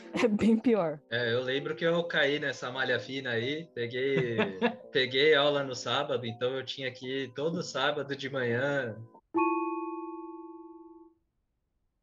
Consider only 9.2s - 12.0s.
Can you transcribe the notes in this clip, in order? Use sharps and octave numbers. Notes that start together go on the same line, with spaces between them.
E4 F4 A5 C#6 D#7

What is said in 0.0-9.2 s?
é bem pior. É, eu lembro que eu caí nessa malha fina aí, peguei, peguei aula no sábado, então eu tinha que ir todo sábado de manhã